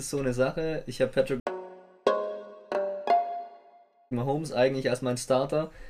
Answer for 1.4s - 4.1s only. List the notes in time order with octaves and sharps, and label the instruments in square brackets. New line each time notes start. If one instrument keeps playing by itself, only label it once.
[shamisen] F#3
G#3 C5 C#5
F#3 G3
F5 G#5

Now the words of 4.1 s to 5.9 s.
Mahomes eigentlich als mein Starter.